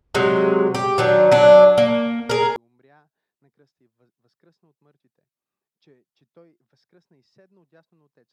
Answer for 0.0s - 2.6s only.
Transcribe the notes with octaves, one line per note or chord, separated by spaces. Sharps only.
C3 F#3 G#3
G4
D#3 F#3 D4
F#3 D4
A#3
G#4 A#4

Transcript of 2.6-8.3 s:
умря на кръста и възкръсна от мъртвите, че, че Той възкръсна и седна от дясно на Отец.